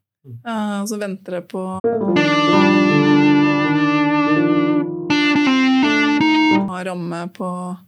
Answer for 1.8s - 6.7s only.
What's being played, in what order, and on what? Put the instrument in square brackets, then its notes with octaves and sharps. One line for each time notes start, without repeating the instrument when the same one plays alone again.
[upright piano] A#3
A3
G3
F3
[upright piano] D#3 [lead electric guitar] D4
[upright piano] F3
G3
D3
D#3
D#3
F3
[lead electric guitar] D4
D4
C4
[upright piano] A3 [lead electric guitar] D4
[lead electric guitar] D#4
[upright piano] G3